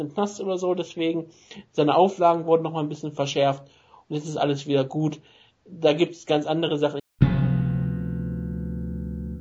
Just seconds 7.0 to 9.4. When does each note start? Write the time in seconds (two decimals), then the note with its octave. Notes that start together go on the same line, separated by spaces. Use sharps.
7.21 D2 C3 F3 B3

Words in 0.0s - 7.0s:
im Knast oder so, deswegen seine Auflagen wurden noch mal ein bisschen verschärft und jetzt ist alles wieder gut. Da gibt es ganz andere Sachen.